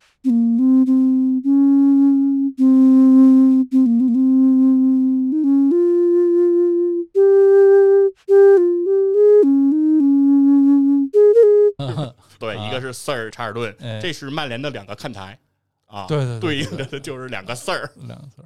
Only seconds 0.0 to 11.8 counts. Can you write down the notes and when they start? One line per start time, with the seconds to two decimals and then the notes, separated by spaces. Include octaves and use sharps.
0.25 C4
0.30 A#3
0.59 C4
0.87 C4
1.44 C#4
2.58 C4
3.72 C4
3.86 A#3
4.00 C4
4.08 A#3
4.15 C4
5.32 D#4
5.44 C#4
5.71 F4
7.15 G4
8.29 G4
8.57 F4
8.86 G4
9.14 G#4
9.43 C#4
9.72 D#4
10.00 C#4
11.14 G#4
11.34 A#4
11.43 G#4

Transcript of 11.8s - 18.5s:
对，一个是 Sir 查尔顿，这是曼联的两个看台。啊，对对，对应的就是两个字儿， 两个字儿。